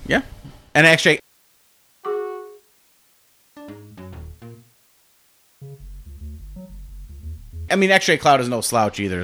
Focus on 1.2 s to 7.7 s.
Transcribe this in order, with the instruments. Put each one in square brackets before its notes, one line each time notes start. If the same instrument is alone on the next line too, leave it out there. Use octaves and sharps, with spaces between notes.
[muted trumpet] F#4 [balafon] G#4 C#6 D6
[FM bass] D4
G#2
F#2
D#1
A#2
[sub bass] C#3
F#1
C#2
D2
G1
F#3
F#1
F#1
C#2
D#2
D1
E2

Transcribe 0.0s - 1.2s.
yeah, and X-ray.